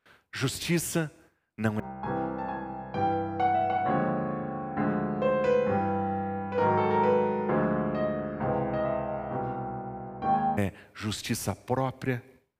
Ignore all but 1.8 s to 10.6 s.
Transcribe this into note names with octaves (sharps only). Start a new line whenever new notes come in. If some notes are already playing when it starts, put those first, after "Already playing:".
Already playing: C2 G3
C2 C3 E3 G3 G#5
A5
G#5
G2 E3 G3 G5
F#5
E5
F#5
D#2 D3 F3 G#3 C#5
D2 D3 F3 G#3
C5
B4
G2 E3 G3
B4
G#2 D#3 F#3 A#4
A4
A#4
B4
D2 D3 F3 G#3
D#5
C#2 C3 E3 G#3
D#5
E5
C2 B2 G3
D#2 D#3 G#3 G5
G#5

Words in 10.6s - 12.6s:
é justiça própria.